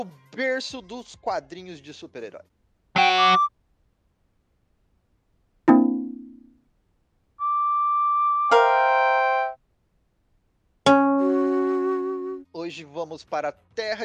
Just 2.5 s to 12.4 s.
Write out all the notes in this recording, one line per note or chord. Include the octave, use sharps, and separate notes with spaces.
F#3 F#4 G5
D6
A#3 C4 D4 E4
D6
A#4 C5 E5 F5 G5
C#4
F#4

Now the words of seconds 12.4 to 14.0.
Hoje vamos para a terra